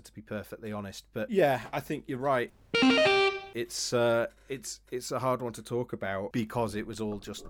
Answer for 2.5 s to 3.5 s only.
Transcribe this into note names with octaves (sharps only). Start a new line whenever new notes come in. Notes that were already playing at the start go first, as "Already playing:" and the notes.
A#4
C4
A#4
D#5
G4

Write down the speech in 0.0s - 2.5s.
To be perfectly honest, but yeah, I think you're right.